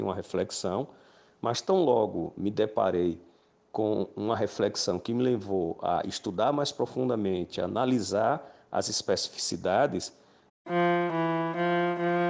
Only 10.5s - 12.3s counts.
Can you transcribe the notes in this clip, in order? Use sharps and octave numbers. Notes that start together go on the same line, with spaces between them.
F3
E3
F3
F3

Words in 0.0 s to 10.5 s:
uma reflexão, mas tão logo me deparei com uma reflexão que me levou a estudar mais profundamente, a analisar as especificidades,